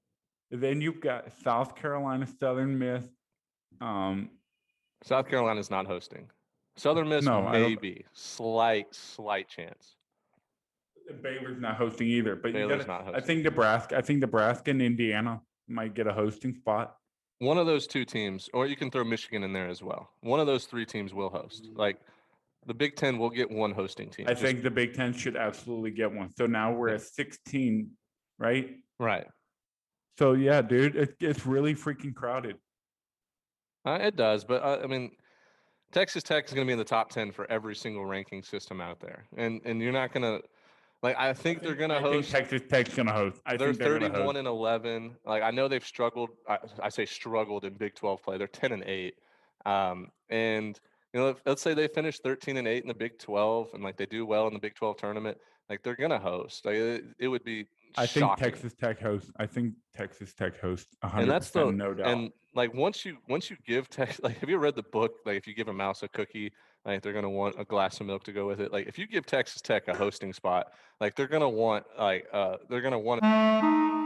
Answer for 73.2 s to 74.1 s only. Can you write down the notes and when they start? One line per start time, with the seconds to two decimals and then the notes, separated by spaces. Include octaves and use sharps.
73.22 A3
73.62 D#4